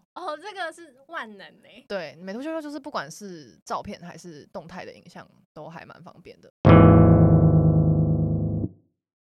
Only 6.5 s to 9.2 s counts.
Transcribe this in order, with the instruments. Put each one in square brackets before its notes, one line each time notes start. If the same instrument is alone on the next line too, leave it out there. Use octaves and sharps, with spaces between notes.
[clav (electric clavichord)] G#1 D#2 E3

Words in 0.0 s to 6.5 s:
哦，这个是万能诶。对，美图秀秀就是不管是照片还是动态的影像，都还蛮方便的。